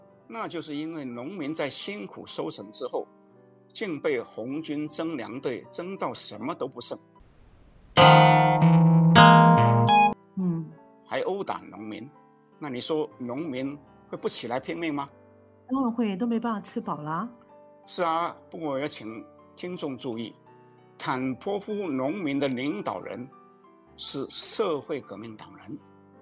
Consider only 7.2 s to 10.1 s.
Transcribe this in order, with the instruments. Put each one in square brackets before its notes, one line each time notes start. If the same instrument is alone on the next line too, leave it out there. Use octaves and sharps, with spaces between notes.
[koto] D#3 F3 [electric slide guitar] C5 F#5
[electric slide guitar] E3
[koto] G#3 A#3
[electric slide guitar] A#2
G#5